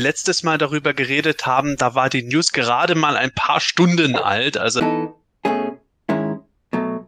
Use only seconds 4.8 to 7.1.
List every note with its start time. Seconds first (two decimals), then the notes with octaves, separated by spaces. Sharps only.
4.81 E3 B3 D#4 A4
5.45 B2 A3 C#4 G#4
6.09 G#2 D#3 G#3 C#4 E4
6.73 B2 F#3 A3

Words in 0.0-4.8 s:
letztes Mal darüber geredet haben, da war die News gerade mal ein paar Stunden alt. Also